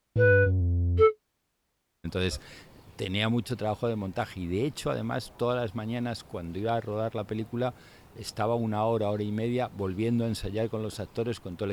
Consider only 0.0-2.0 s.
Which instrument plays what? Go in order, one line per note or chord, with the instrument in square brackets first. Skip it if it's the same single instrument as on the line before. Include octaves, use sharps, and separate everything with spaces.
[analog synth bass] A2 [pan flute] B4
[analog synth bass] G#2
G2
F#2
F2
[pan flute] A4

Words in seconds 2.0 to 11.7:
Entonces, tenía mucho trabajo de montaje. Y de hecho, además, todas las mañanas, cuando iba a rodar la película, estaba una hora, hora y media volviendo a ensayar con los actores, con todo el